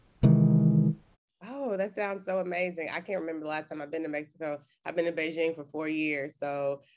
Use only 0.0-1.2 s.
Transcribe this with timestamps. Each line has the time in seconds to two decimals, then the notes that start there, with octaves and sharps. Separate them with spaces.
0.23 C3 D#3 E3 G#3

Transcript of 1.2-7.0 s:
Oh, that sounds so amazing. I can't remember the last time I've been to Mexico. I've been in Beijing for four years. So